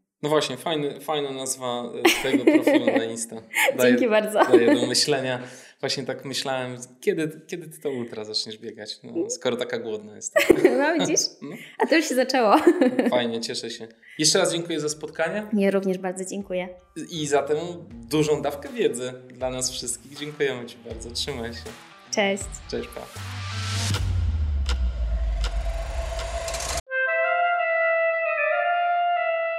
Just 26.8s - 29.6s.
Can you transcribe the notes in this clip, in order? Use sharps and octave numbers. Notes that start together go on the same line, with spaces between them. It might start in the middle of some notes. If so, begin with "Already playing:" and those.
C5
E5
F5
F5
E5
E5
D#5
D5
F5
F5
E5